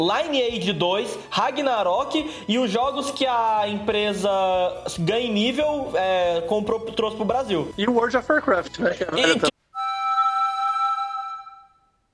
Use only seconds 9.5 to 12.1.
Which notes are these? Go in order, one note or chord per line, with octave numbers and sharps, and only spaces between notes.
G5 E6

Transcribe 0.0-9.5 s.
Lineage 2, Ragnarok e os jogos que a empresa ganha nível é, comprou, trouxe pro Brasil. E o World of Warcraft, né? Que